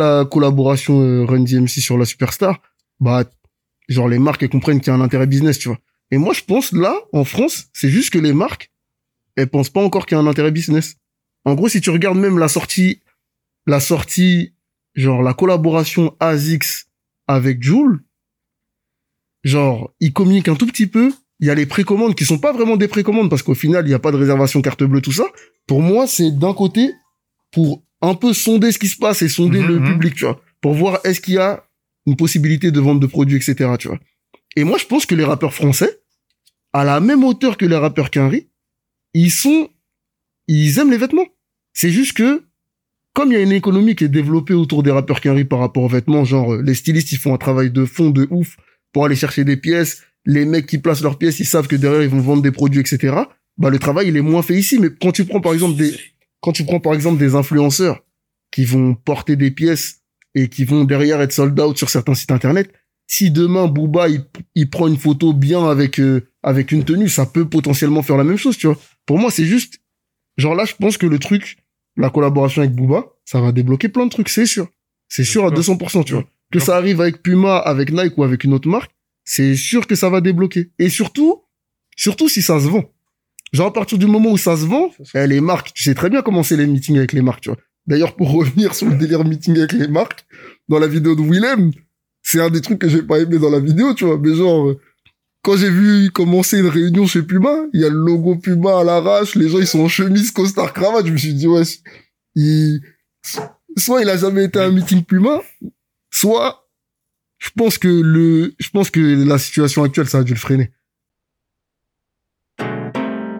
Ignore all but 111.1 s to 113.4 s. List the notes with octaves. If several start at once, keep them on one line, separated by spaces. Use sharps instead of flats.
B2 D3 F#3 G#3 A3
G3 A3 C4 D#4 A#4 E5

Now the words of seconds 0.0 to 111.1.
la collaboration euh, Run DMC sur la Superstar. Bah, genre les marques, elles comprennent qu'il y a un intérêt business, tu vois. Et moi, je pense là, en France, c'est juste que les marques, elles pensent pas encore qu'il y a un intérêt business. En gros, si tu regardes même la sortie, la sortie, genre la collaboration ASICS avec Joule, genre, ils communiquent un tout petit peu. Il y a les précommandes qui sont pas vraiment des précommandes parce qu'au final, il n'y a pas de réservation carte bleue, tout ça. Pour moi, c'est d'un côté pour un peu sonder ce qui se passe et sonder Mhm, le mhm. public, tu vois. Pour voir est-ce qu'il y a une possibilité de vente de produits, etc., tu vois. Et moi, je pense que les rappeurs français, à la même hauteur que les rappeurs Quinry, ils sont, ils aiment les vêtements. C'est juste que, comme il y a une économie qui est développée autour des rappeurs Quinry par rapport aux vêtements, genre, euh, les stylistes, ils font un travail de fond de ouf pour aller chercher des pièces. Les mecs qui placent leurs pièces, ils savent que derrière, ils vont vendre des produits, etc. Bah, le travail, il est moins fait ici. Mais quand tu prends, par exemple, des, quand tu prends, par exemple, des influenceurs qui vont porter des pièces et qui vont derrière être sold out sur certains sites internet, si demain Booba il, il prend une photo bien avec euh, avec une tenue, ça peut potentiellement faire la même chose, tu vois. Pour moi, c'est juste genre là, je pense que le truc, la collaboration avec Booba, ça va débloquer plein de trucs, c'est sûr. C'est sûr à 200%, tu vois. Que ça arrive avec Puma, avec Nike ou avec une autre marque, c'est sûr que ça va débloquer. Et surtout, surtout si ça se vend. Genre à partir du moment où ça se vend, eh, les marques, tu sais très bien comment c'est les meetings avec les marques, tu vois. D'ailleurs, pour revenir sur le délire meeting avec les marques, dans la vidéo de Willem, c'est un des trucs que j'ai pas aimé dans la vidéo, tu vois. Mais genre, euh, quand j'ai vu commencer une réunion chez Puma, il y a le logo Puma à l'arrache, les gens ils sont en chemise, costard, cravate. Je me suis dit, ouais, il, soit il a jamais été à un meeting Puma, soit je pense que le, je pense que la situation actuelle, ça a dû le freiner.